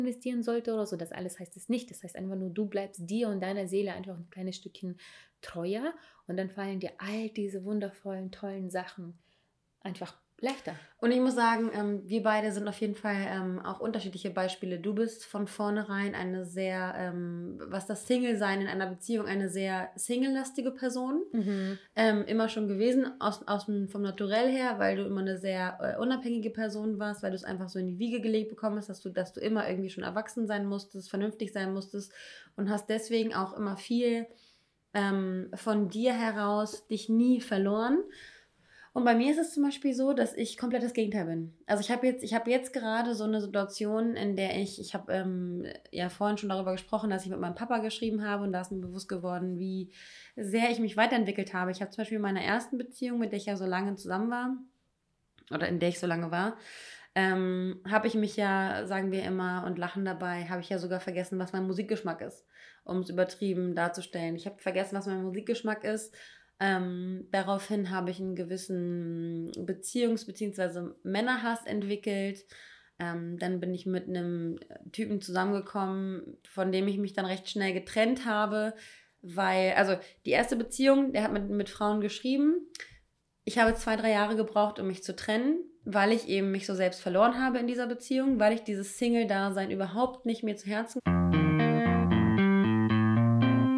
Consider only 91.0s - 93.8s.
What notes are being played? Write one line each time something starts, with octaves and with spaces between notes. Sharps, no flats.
F2
D#3
A#3
F2
A2
G3
A2
A2
A#2
C4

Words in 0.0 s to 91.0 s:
investieren sollte oder so. Das alles heißt es nicht. Das heißt einfach nur, du bleibst dir und deiner Seele einfach ein kleines Stückchen treuer und dann fallen dir all diese wundervollen, tollen Sachen einfach leichter. Und ich muss sagen, ähm, wir beide sind auf jeden Fall ähm, auch unterschiedliche Beispiele. Du bist von vornherein eine sehr, ähm, was das Single-Sein in einer Beziehung, eine sehr single-lastige Person. Mhm. Ähm, immer schon gewesen, aus, aus vom Naturell her, weil du immer eine sehr äh, unabhängige Person warst, weil du es einfach so in die Wiege gelegt bekommen hast, dass du, dass du immer irgendwie schon erwachsen sein musstest, vernünftig sein musstest und hast deswegen auch immer viel ähm, von dir heraus dich nie verloren. Und bei mir ist es zum Beispiel so, dass ich komplett das Gegenteil bin. Also ich habe jetzt, ich jetzt gerade so eine Situation, in der ich, ich habe ähm, ja vorhin schon darüber gesprochen, dass ich mit meinem Papa geschrieben habe und da ist mir bewusst geworden, wie sehr ich mich weiterentwickelt habe. Ich habe zum Beispiel in meiner ersten Beziehung, mit der ich ja so lange zusammen war, oder in der ich so lange war, ähm, habe ich mich ja, sagen wir immer und lachen dabei, habe ich ja sogar vergessen, was mein Musikgeschmack ist, um es übertrieben darzustellen. Ich habe vergessen, was mein Musikgeschmack ist. Ähm, daraufhin habe ich einen gewissen Beziehungs- bzw. Männerhass entwickelt. Ähm, dann bin ich mit einem Typen zusammengekommen, von dem ich mich dann recht schnell getrennt habe, weil, also die erste Beziehung, der hat mit, mit Frauen geschrieben. Ich habe zwei, drei Jahre gebraucht, um mich zu trennen, weil ich eben mich so selbst verloren habe in dieser Beziehung, weil ich dieses Single-Dasein überhaupt nicht mehr zu Herzen